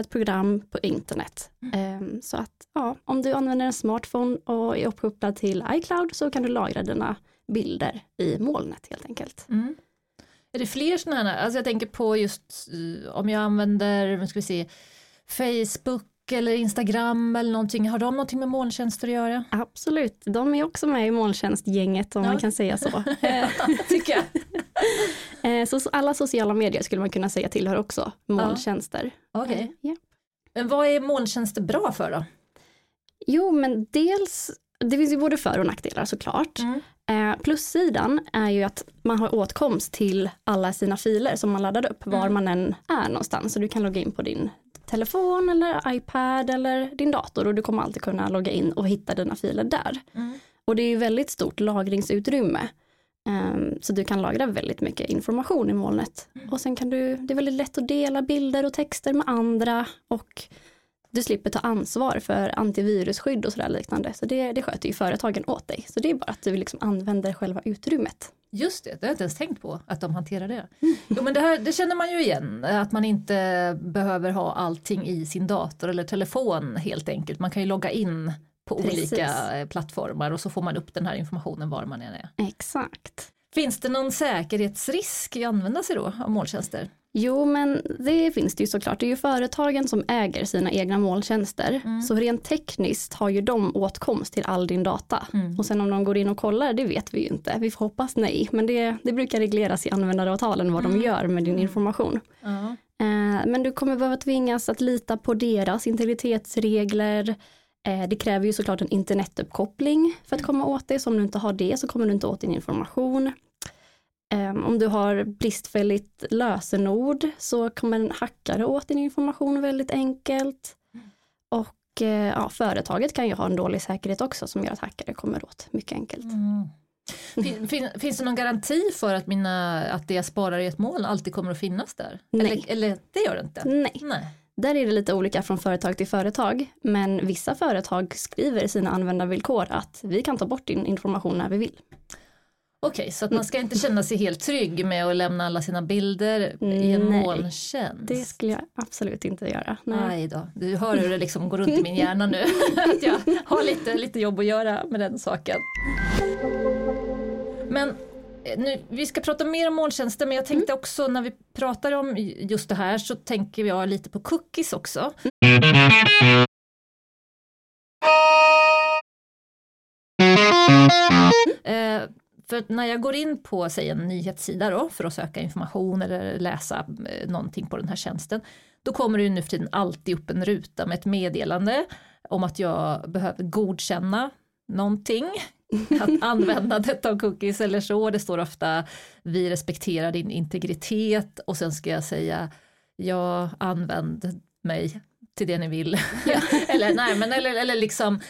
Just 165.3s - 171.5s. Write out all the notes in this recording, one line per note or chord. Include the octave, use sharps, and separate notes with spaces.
B2
D#3
C#3
A3
G#4
B2
D#5 A#5
F#3
G#3
F4
C#3
F4
F2
A#4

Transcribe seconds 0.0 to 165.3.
ett program på internet. Ehm, så att ja, om du använder en smartphone och är uppkopplad till iCloud så kan du lagra dina bilder i molnet helt enkelt. Mm. Är det fler sådana här, alltså jag tänker på just eh, om jag använder, ska vi se, Facebook eller Instagram eller någonting, har de någonting med molntjänster att göra? Absolut, de är också med i molntjänstgänget om Ja. man kan säga så. tycker jag. Eh, så så alla sociala medier skulle man kunna säga tillhör också molntjänster. Okej. Eh, ja. Men vad är molntjänster bra för då? Jo, men dels, det finns ju både för och nackdelar såklart. Mm. Eh, plussidan är ju att man har åtkomst till alla sina filer som man laddar upp, var Mm. man än är någonstans. Så du kan logga in på din telefon eller iPad eller din dator och du kommer alltid kunna logga in och hitta dina filer där. Mm. Och det är ju väldigt stort lagringsutrymme. Ehm, så du kan lagra väldigt mycket information i molnet. Och sen kan du, det är väldigt lätt att dela bilder och texter med andra och du slipper ta ansvar för antivirusskydd och sådär liknande. Så det, det sköter ju företagen åt dig. Så det är bara att du liksom använder själva utrymmet. Just det, det har jag inte ens tänkt på att de hanterar det. Jo men det, här, det känner man ju igen, att man inte behöver ha allting i sin dator eller telefon helt enkelt. Man kan ju logga in på Precis. olika eh, plattformar och så får man upp den här informationen var man än är. Exakt. Finns det någon säkerhetsrisk i att använda sig då av molntjänster? Jo, men det finns det ju såklart. Det är ju företagen som äger sina egna molntjänster. Så rent tekniskt har ju de åtkomst till all din data. Och sen om de går in och kollar, det vet vi ju inte. Vi får hoppas nej, men det, det brukar regleras i användaravtalen vad de gör med din information. Ja. Eh, Men du kommer behöva tvingas att lita på deras integritetsregler. Eh, Det kräver ju såklart en internetuppkoppling för att komma åt det. Så om du inte har det så kommer du inte åt din information. Eh, Om du har bristfälligt lösenord så kommer en hackare åt din information väldigt enkelt. Och eh, ja, företaget kan ju ha en dålig säkerhet också som gör att hackare kommer åt mycket enkelt. Fin, fin, finns det någon garanti för att, mina, att det jag sparar i ett moln alltid kommer att finnas där? Nej. Eller, eller det gör det inte? Nej. Nej. Där är det lite olika från företag till företag, men vissa företag skriver i sina användarvillkor att vi kan ta bort din information när vi vill. Okej, så att man ska inte känna sig helt trygg med att lämna alla sina bilder i en Nej. molntjänst? Det skulle jag absolut inte göra. Nej. Nej då, du hör hur det liksom går runt i min hjärna nu. att jag har lite, lite jobb att göra med den saken. Men eh, nu, vi ska prata mer om molntjänster men jag tänkte också när vi pratar om just det här så tänker jag lite på cookies också.